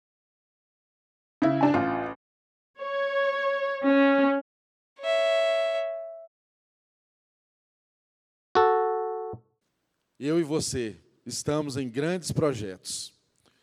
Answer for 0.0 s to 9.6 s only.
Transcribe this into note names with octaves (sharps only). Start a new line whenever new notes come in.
C#3 E4
D4 G#5
A1 F4
C#5
C#4
C#5 E5
F#4 A4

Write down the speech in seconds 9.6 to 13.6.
eu e você estamos em grandes projetos